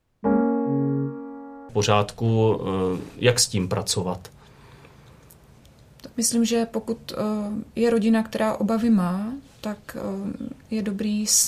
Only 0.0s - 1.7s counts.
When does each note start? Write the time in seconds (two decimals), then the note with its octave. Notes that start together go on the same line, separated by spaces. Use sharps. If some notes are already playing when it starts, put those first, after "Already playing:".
0.24 G#3 A#3 C#4
0.67 C#3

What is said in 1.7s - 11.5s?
pořádku, jak s tím pracovat. Myslím, že pokud je rodina, která obavy má, tak je dobrý s